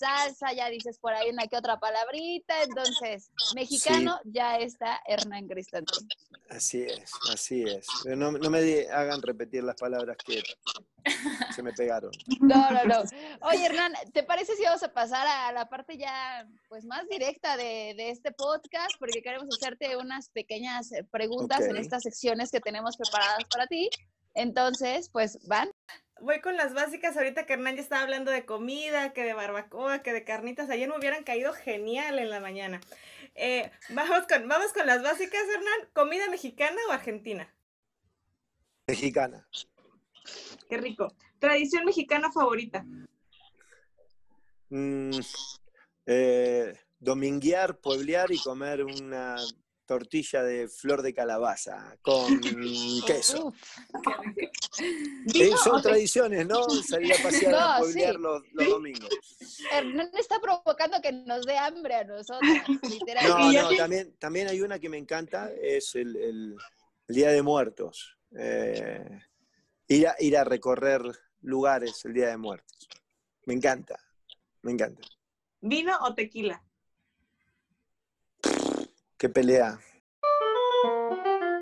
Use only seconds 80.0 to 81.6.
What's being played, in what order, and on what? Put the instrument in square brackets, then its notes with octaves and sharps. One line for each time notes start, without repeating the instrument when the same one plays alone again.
[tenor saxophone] D5
A4
B4
B4
A#3
F#4
G4
F4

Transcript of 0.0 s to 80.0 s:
salsa, ya dices por ahí una que otra palabrita, entonces, mexicano ya está Hernán Cristante. Así es, así es. No, no me hagan repetir las palabras que se me pegaron. No, no, no. Oye, Hernán, ¿te parece si vamos a pasar a la parte ya pues más directa de, este podcast? Porque queremos hacerte unas pequeñas preguntas en estas secciones que tenemos preparadas para ti. Entonces, pues van. Voy con las básicas ahorita que Hernán ya estaba hablando de comida, que de barbacoa, que de carnitas. Ayer me hubieran caído genial en la mañana. Eh, vamos, con, vamos con las básicas, Hernán. ¿Comida mexicana o argentina? Mexicana. Qué rico. ¿Tradición mexicana favorita? Mm, eh, dominguear, pueblear y comer una tortilla de flor de calabaza con queso. son tradiciones, ¿no? Salir a pasear a pueblear los, domingos. Hernán está provocando que nos dé hambre a nosotros, No, no, también, también hay una que me encanta, es el, Día de Muertos. Eh, ir, a, ir a recorrer lugares el Día de Muertos. Me encanta, me encanta. ¿Vino o tequila? Qué pelea